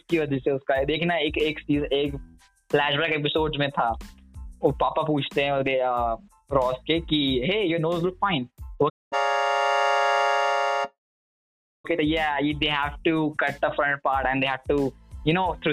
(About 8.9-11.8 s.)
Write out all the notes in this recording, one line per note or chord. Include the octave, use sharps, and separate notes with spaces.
G#4 C#5 D5 F5 A#5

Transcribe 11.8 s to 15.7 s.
कहते yeah they have to cut the front part and they have to you know through